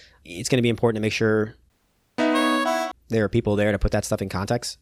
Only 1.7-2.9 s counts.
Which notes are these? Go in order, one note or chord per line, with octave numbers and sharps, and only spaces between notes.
B3 D#4 E5
C#5
E4 F#5